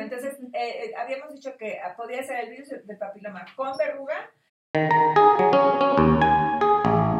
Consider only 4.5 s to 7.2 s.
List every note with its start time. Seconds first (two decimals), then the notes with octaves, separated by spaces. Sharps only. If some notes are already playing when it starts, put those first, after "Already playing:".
4.75 D#3
4.91 A#5
5.16 G#4
5.39 F#3
5.53 C#4
5.81 C#4
5.98 D#2
6.22 G#5
6.61 G#4
6.85 A1